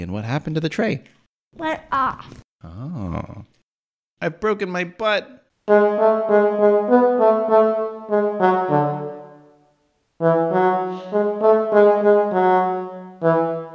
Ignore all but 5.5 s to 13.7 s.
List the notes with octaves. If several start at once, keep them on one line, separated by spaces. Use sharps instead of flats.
G#3
A3
G#3
G#3
B3
A3
A3
G#3
F#3
D3
E3
F#3
G#3
A3
G#3
G#3
F#3
E3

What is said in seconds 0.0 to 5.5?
And what happened to the tray? Went off. Oh. I've broken my butt.